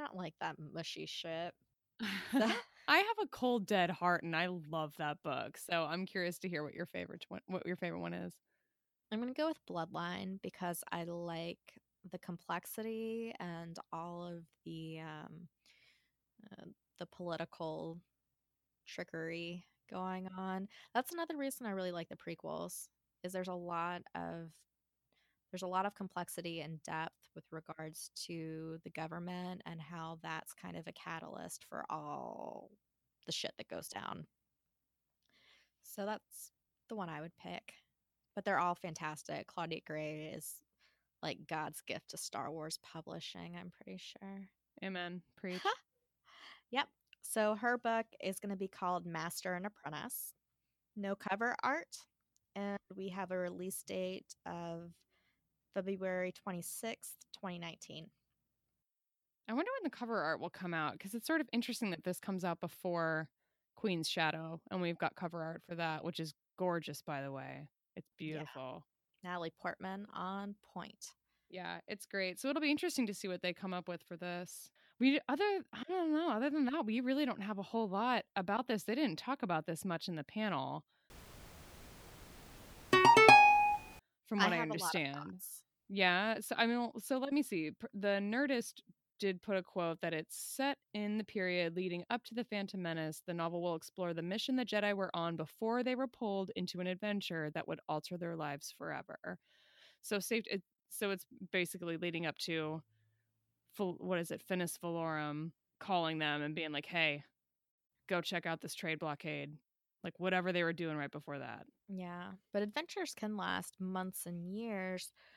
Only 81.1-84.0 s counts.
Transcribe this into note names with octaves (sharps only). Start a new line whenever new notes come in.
F#4
A#5
A4
G#5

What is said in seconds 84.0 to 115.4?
from what I, I understand. Yeah, so I mean so let me see. The Nerdist did put a quote that it's set in the period leading up to the Phantom Menace. The novel will explore the mission the Jedi were on before they were pulled into an adventure that would alter their lives forever. So safe so it's basically leading up to what is it finis valorum calling them and being like hey go check out this trade blockade like whatever they were doing right before that yeah but adventures can last months and years